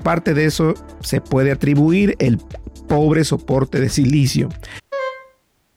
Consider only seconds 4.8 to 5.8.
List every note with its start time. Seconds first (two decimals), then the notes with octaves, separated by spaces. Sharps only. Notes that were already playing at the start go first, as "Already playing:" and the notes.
4.92 C#5
4.99 C5